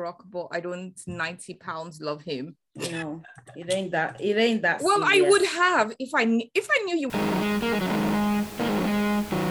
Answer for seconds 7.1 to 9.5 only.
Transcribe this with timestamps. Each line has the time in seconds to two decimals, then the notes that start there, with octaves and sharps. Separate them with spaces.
7.14 F#2 D#3 G#3
7.33 F#3
7.38 G#3
7.62 A#3
7.72 G#3
7.81 F#3
7.86 F#2 D#3 G#3
8.59 G#2 D#3 A#3
8.68 G#3
8.76 F#3
8.85 G#3
9.32 D#3 F#3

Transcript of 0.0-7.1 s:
Rock, but I don't 90 pounds love him. No, it ain't that. It ain't that. Well, I would have if I if I knew you